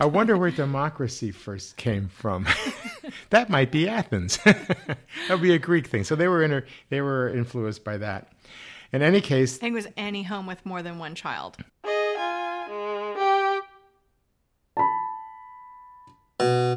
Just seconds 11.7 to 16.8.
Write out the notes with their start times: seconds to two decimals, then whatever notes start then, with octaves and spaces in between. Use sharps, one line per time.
11.85 G#4 D#5
12.17 F4 G#5
12.69 G#3
13.18 G4 G5
14.77 A5 B5
16.40 B2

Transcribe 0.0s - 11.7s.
I wonder where democracy first came from. that might be Athens. that would be a Greek thing. So they were inter- they were influenced by that. In any case, I think it was any home with more than one child.